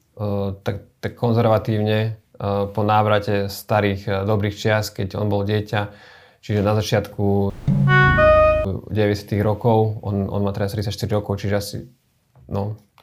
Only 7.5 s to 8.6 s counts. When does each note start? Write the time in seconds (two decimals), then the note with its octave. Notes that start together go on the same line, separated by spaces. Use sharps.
7.68 C#3 F#3 G3
7.88 F#4
8.03 A1 E2
8.18 D#5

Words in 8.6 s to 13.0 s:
90. rokov, on, on má teraz 34 rokov, čiže asi no,